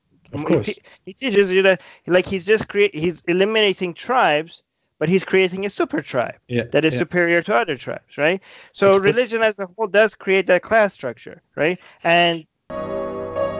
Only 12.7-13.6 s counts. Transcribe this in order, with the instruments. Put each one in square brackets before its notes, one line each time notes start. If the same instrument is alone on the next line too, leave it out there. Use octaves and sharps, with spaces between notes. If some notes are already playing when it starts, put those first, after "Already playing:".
Already playing: [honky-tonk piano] G2 E3 G3 B3 C#5 D#5
C#5 D#5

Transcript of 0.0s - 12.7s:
Of course. he, he teaches you that like he's just create he's eliminating tribes but he's creating a super tribe Yeah, that is yeah. superior to other tribes right so Explicit- religion as a whole does create that class structure right and